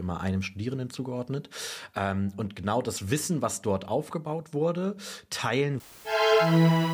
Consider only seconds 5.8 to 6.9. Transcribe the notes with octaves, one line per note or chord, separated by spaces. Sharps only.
A4 E5 G#5 C6 F6 G6
E3 B5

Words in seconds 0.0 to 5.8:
immer einem Studierenden zugeordnet. Ähm, und genau das Wissen, was dort aufgebaut wurde, teilen